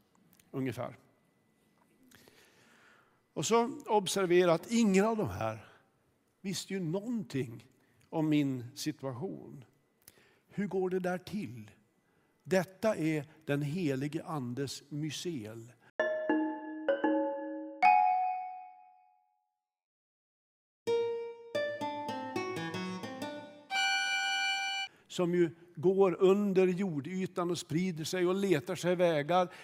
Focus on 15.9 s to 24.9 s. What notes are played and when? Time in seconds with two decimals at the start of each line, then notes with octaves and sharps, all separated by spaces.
16.00 D#5
16.29 D#4
16.88 C#5
17.04 D#4
17.83 F#5 G#5
20.87 A#4
21.55 D5
21.81 D4
22.08 C4
22.36 F#4
22.56 E3
22.74 F#3
23.03 C4
23.22 D4
23.71 G5 F#6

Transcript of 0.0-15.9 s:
Ungefär. Och så observera att ingen av de här visste ju någonting om min situation. Hur går det där till? Detta är den helige Andes mycel